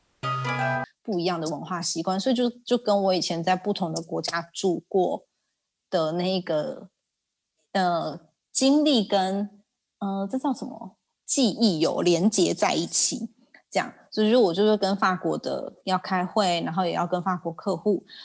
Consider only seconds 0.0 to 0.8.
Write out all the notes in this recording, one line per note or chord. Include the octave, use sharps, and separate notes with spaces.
C3 C#4 D#5
A#3 B3 D5 G#5
E5 G5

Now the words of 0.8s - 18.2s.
不一样的文化习惯。所以就就跟我以前在不同的国家住过的那个呃经历跟呃这叫什么记忆有连接在一起。这样，所以就我就是跟法国的要开会，然后也要跟法国客户。